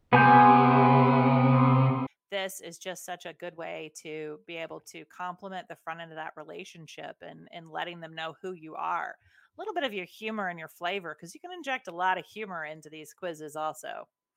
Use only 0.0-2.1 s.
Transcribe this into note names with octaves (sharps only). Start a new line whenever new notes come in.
C3 B3 G#5 G6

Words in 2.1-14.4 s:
this is just such a good way to be able to complement the front end of that relationship and and letting them know who you are. A little bit of your humor and your flavor because you can inject a lot of humor into these quizzes also.